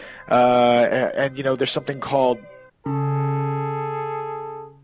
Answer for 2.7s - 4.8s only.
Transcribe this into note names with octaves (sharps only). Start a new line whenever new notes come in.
C#3 G#4 A4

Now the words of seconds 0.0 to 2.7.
Uh, and, and, you know, there's something called